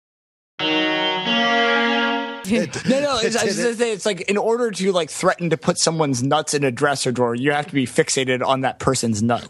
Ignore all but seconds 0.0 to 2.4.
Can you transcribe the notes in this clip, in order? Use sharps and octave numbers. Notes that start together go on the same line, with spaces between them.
D#3 F#3
A#3 C#4